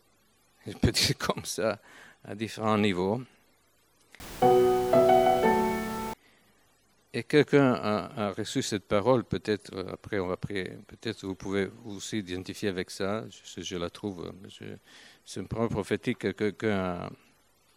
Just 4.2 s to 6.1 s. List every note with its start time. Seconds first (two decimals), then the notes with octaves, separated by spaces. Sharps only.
4.42 B2 F#3 B3 F#5
4.93 B2 F#3 B3 E5
5.09 F#5
5.26 F#5
5.43 F#3 A3 A4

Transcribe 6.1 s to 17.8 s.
Et quelqu'un a, reçu cette parole, peut-être, euh, après on va prier, peut-être vous pouvez aussi identifier avec ça, je, la trouve, c'est une parole prophétique que quelqu'un